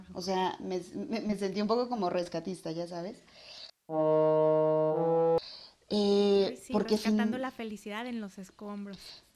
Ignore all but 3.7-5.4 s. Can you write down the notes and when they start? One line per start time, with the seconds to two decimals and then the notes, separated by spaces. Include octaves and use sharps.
3.91 D#3
4.93 E3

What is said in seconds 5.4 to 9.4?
Eh, porque rescatando la felicidad en los escombros.